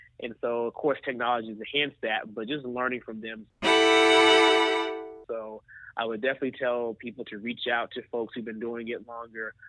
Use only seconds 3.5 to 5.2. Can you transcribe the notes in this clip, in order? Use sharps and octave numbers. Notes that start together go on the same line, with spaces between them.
E4 G4 A4 F#5 B5